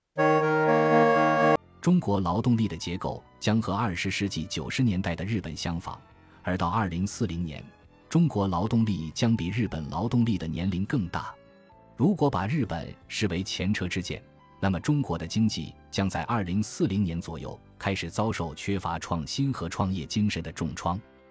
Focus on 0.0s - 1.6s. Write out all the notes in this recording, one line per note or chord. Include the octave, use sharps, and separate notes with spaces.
D#3 C#5
D#3 A#4
A#3 C#5
A#3
D#3
D#3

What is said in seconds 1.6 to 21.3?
中国劳动力的结构将和二十世纪九十年代的日本相仿；而到二零四零年，中国劳动力将比日本劳动力的年龄更大。如果把日本视为前车之鉴，那么中国的经济将在二零四零年左右。开始遭受缺乏创新和创业精神的重创，